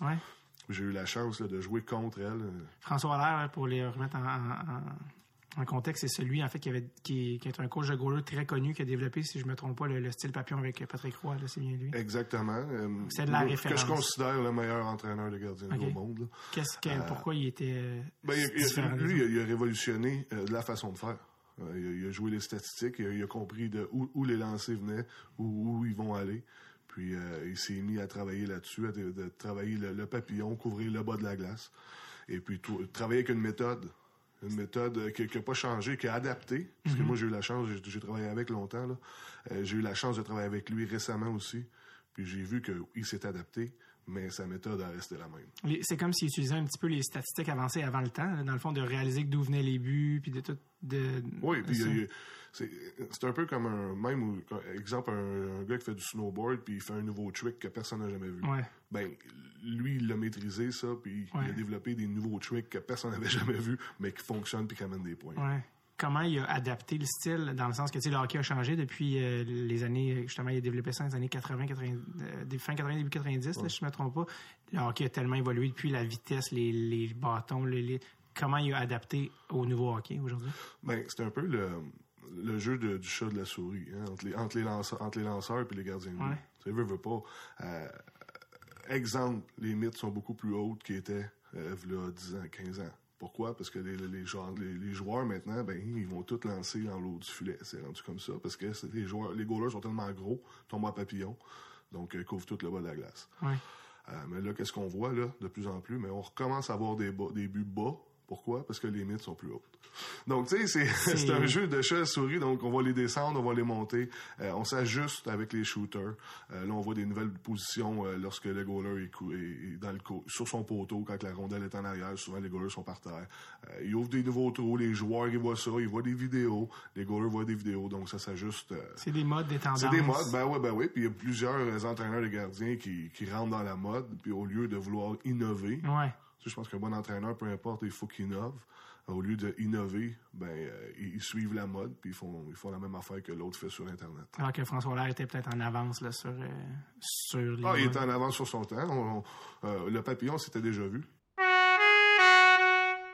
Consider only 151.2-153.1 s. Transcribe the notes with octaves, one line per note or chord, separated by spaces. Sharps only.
F#4
G#4
F#4
F#4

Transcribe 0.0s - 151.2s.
Ouais. J'ai eu la chance là, de jouer contre elle. François Allaire, pour les remettre en, en, en- en contexte, c'est celui, en fait, qui avait, qui, qui est un coach de goaler très connu, qui a développé, si je me trompe pas, le, le style papillon avec Patrick Roy, là, c'est bien lui. Exactement. Euh, C'est de la référence. Que je considère le meilleur entraîneur de gardien au monde. Qu'est-ce que, pourquoi il était, euh, Ben, il lui, il a, il a révolutionné euh, la façon de faire. Euh, il, a, joué les statistiques, il a, il a compris de où, où les lancers venaient, où, où ils vont aller. Puis euh, il s'est mis à travailler là-dessus, à de, de travailler le, le papillon, couvrir le bas de la glace. Et puis tout- travailler avec une méthode. Une méthode qui n'a pas changé, qui a adapté. Parce que moi, j'ai eu la chance, j'ai travaillé avec longtemps. là. Euh, j'ai eu la chance de travailler avec lui récemment aussi. Puis j'ai vu qu'il s'est adapté, mais sa méthode a resté la même. C'est comme s'il utilisait un petit peu les statistiques avancées avant le temps, dans le fond, de réaliser d'où venaient les buts, puis de tout. De, Oui, puis c'est un peu comme un même où, exemple un, un gars qui fait du snowboard puis il fait un nouveau trick que personne n'a jamais vu. Ouais. Ben lui il l'a maîtrisé ça puis il a développé des nouveaux tricks que personne n'avait jamais vu mais qui fonctionnent puis qui amènent des points. Ouais. Comment il a adapté le style, dans le sens que tu sais, le hockey a changé depuis euh, les années, justement, il a développé ça dans les années 80, 80 euh, fin 80, début 90, là, si je me trompe pas. Le hockey a tellement évolué depuis la vitesse, les, les bâtons, les, les- comment il a adapté au nouveau hockey aujourd'hui? Ben c'est un peu le le jeu de- du chat de la souris hein, entre les entre les lanceurs entre les lanceurs puis les gardiens de but. Ouais. Tu sais, veux, veux pas. Euh, exemple, les mythes sont beaucoup plus hautes qu'ils étaient euh, v'là 10 ans, 15 ans. Pourquoi? Parce que les, les, joueurs, les, les joueurs maintenant, ben, ils vont tous lancer dans l'eau du filet. C'est rendu comme ça. Parce que les joueurs, les goalers sont tellement gros, tombent à papillon. Donc, ils couvrent tout le bas de la glace. Ouais. Euh, mais là, qu'est-ce qu'on voit, là, de plus en plus? Mais on recommence à avoir des, bas- des buts bas Pourquoi? Parce que les limites sont plus hautes. Donc, tu sais, c'est, c'est un jeu de chat souris, donc on va les descendre, on va les monter. Euh, on s'ajuste avec les shooters. Euh, là, on voit des nouvelles positions euh, lorsque le goaler est, cou- est- est dans le sur son poteau, quand la rondelle est en arrière. Souvent, les goalers sont par terre. Euh, il ouvre des nouveaux trous, les joueurs, ils voient ça, ils voient des vidéos. Les goalers voient des vidéos, donc ça s'ajuste. C'est des modes, des tendances. c'est des modes, ben ouais, ben oui. Puis il y a plusieurs entraîneurs de gardiens qui, qui rentrent dans la mode, puis au lieu de vouloir innover, Ouais. Tu sais, je pense qu'un bon entraîneur, peu importe, il faut qu'il innove. Au lieu de innover, ben euh, ils, ils suivent la mode, puis ils font, ils font la même affaire que l'autre fait sur Internet. Alors que François Lair était peut-être en avance là, sur, euh, sur les Ah, il était en avance sur son temps. On- on- euh, le papillon, c'était déjà vu